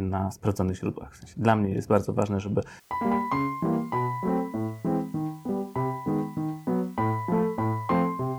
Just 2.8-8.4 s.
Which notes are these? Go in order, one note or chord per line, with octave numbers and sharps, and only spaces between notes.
B5
G3 A#3
B5
C#3 C6
E3 G3 A#3
B2 B5
F#3 A3 C4
A2
E3 G#3 C4
D#3
G3 B3
C3 B5
D#3 G#3 B3
D#3
F#3 B3
A2 B5
F3 A3
A2 B5
F3 A3 C4 C6
C3